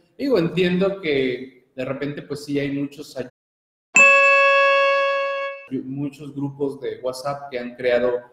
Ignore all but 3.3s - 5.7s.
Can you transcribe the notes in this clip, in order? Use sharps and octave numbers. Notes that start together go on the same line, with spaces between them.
C#5 E7